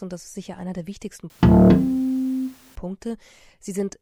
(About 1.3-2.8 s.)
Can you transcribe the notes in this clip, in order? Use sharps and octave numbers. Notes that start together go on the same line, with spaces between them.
D1
C4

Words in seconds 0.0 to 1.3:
und das ist sicher einer der wichtigsten